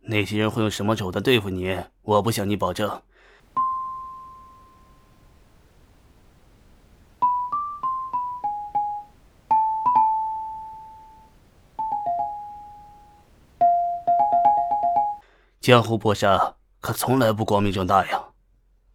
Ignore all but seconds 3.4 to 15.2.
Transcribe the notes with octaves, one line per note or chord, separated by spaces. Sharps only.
C6
B5
D6
C6
B5
G#5
G#5
A5
B5
A5
A5
G#5
F5
G#5
F5
F5
G#5
F5
G#5
F5
G#5
F5
G#5